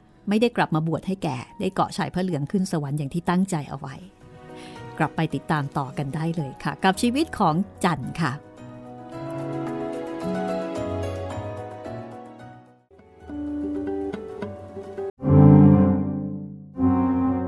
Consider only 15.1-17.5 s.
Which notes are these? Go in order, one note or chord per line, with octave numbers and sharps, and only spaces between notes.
F#2 D3 G3 C4
F#2 F#3 C4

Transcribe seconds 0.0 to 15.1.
ไม่ได้กลับมาบวชให้แก่ ได้เกาะชายพระเหลืองขึ้นสวรรค์อย่างที่ตั้งใจเอาไว้กลับไปติดตามต่อกันได้เลยค่ะ กับชีวิตของจันค่ะ